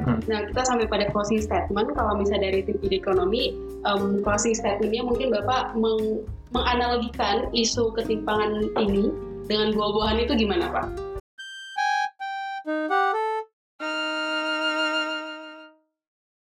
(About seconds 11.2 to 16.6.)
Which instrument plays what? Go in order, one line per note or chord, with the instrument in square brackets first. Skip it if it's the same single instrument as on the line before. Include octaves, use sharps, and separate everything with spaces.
[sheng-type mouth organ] G6
G5 G#5
G5
D#4
G4 F#5
A4
[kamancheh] D#4 F6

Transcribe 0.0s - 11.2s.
Hmm. Nah kita sampai pada closing statement. Kalau misalnya dari tim ide ekonomi, em, closing statementnya mungkin Bapak meng- menganalogikan isu ketimpangan ini dengan buah-buahan itu gimana Pak?